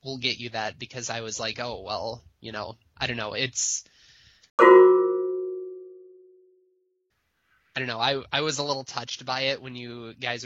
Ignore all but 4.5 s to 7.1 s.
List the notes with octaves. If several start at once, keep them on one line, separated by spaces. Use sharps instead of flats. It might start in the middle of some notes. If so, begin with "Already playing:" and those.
F4 F#4 A#4 C5 D6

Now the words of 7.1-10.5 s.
I don't know. I I was a little touched by it when you guys